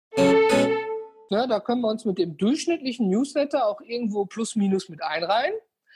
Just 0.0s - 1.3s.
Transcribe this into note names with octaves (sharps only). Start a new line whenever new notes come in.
C#3 F#3 C#4 A4
B2 G#3 C#4 G#4 B4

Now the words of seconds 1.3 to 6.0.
Ne? Da können wir uns mit dem durchschnittlichen Newsletter auch irgendwo plus minus mit einreihen.